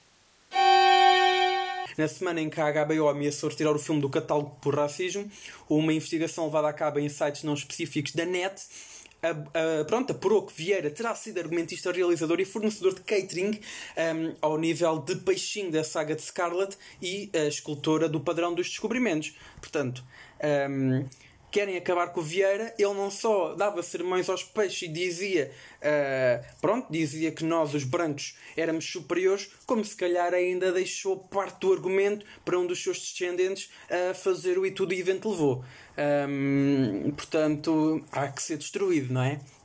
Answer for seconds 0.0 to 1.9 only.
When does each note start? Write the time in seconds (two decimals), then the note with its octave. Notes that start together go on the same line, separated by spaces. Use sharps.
0.53 F#4 G5